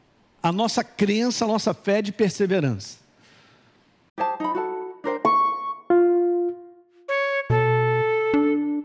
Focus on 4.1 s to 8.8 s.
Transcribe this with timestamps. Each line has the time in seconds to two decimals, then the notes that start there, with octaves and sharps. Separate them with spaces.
4.18 G4 G#4 C5 A5
4.40 D#4 B5
4.55 F#4 A4 A5
5.04 D4 A#4 C5 G5
5.25 C#6
5.90 F4
7.08 C#5
7.50 B2 A4
8.34 D4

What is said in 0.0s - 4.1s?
a nossa crença, a nossa fé de perseverança.